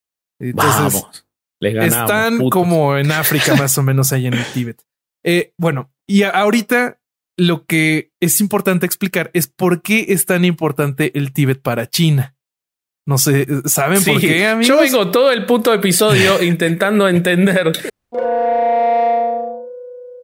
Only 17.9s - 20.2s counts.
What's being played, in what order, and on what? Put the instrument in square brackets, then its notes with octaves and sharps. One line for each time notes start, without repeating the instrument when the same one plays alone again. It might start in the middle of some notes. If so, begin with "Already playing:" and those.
[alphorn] A#3 [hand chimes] B4 C5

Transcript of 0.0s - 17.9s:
Entonces, están como en África más o menos ahí en el Tíbet. Eh, bueno, y ahorita lo que es importante explicar es por qué es tan importante el Tíbet para China. No sé, ¿saben por qué, amigos? Yo vengo todo el puto episodio intentando entender